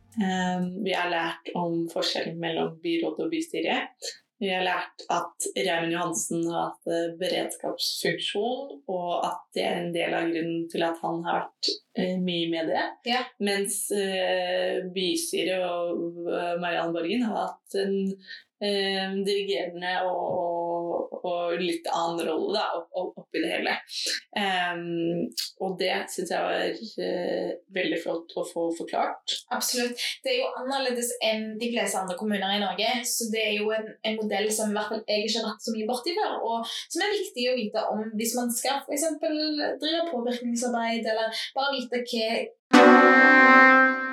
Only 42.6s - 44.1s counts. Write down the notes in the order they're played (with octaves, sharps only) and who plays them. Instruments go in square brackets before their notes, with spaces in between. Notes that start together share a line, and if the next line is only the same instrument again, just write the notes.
[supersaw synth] B3 D4 F#4 [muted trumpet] C4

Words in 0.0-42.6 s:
Ehm, vi har lært om forskjellen mellom byråd og bystyre. Vi har lært at Raymond Johansen har hatt eh, beredskapsfunksjon, og at det er en del av grunnen til at han har vært eh, mye med det. Ja. Mens uh, bystyret og Marianne Borgen har hatt en uh, dirigerende og, og, og, litt annen rolle da, oppi det hele. Um, og det syns jeg var uh, veldig flott å få forklart. Absolutt. Det er jo annerledes enn de fleste andre kommuner i Norge. Så det er jo en, en modell som i hvert fall jeg ikke har vært så mye borti før, og som er viktig å vite om hvis man skal f.eks. drive påvirkningsarbeid, eller bare vite hva,